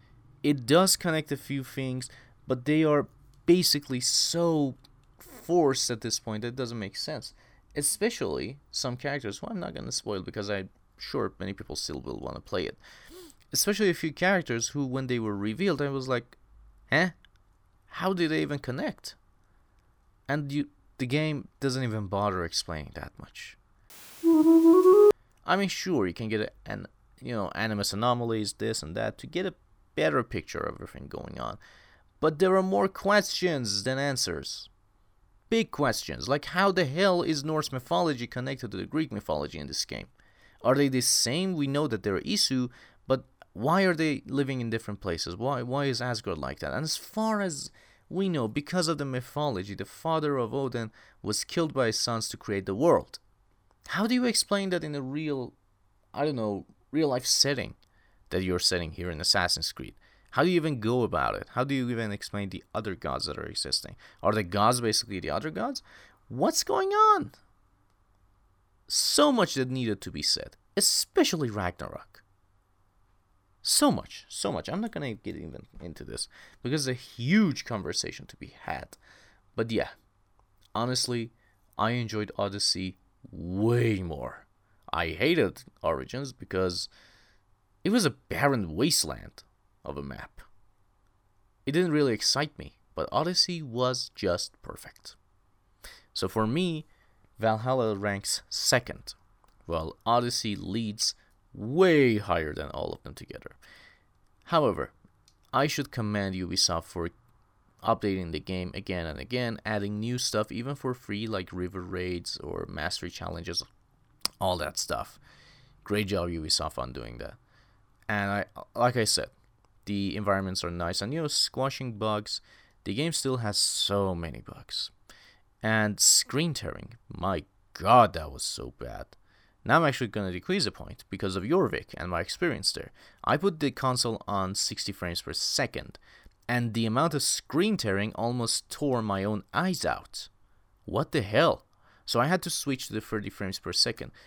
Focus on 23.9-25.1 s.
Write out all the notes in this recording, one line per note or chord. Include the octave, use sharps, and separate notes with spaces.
E4
D#4
E4
E4
F#4
F#4
G#4